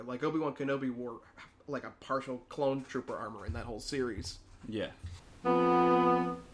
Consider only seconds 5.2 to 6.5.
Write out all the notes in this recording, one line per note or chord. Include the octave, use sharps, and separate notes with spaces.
F2 B3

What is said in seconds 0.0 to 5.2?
Like Obi Wan Kenobi wore like a partial clone trooper armor in that whole series. yeah.